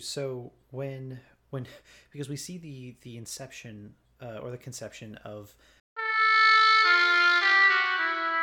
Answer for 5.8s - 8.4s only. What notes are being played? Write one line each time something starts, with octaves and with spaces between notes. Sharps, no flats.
A4
F4
G4
F#4
E4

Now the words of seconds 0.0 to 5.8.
So when when because we see the the inception uh, or the conception of